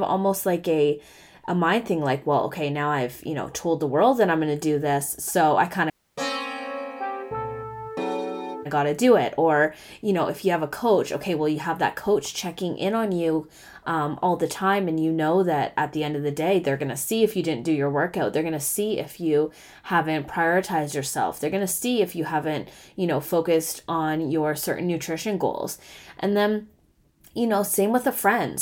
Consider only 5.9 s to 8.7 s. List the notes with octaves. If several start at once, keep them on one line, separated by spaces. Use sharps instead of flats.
A#3 C4 C#4 C#5
G4
C2 A#2 A4 E6
F#3 C4 E4 G#4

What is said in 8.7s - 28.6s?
of got to do it. Or, you know, if you have a coach, okay, well, you have that coach checking in on you um, all the time, and you know that at the end of the day, they're going to see if you didn't do your workout. They're going to see if you haven't prioritized yourself. They're going to see if you haven't, you know, focused on your certain nutrition goals. And then you know, same with a friend.